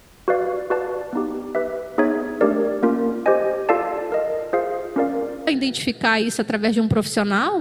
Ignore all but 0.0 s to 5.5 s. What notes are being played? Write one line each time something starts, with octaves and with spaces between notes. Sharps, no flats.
F#4 B4 D5 F5
F#4 B4 D5 F5 A5
B3 D#4 G4
G4 B4 E5
B3 D#4 G#4 C#5 E5
A3 D4 G4 A#4 D5
A#3 C#4 F4 A#4
G4 C5 D#5 G#5
F4 A4 D5 F5 A5
F4 A#4 D#5
F4 G#4 C5 F5
C#4 F4 A#4 D5 F5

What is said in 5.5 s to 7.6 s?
a identificar isso através de um profissional,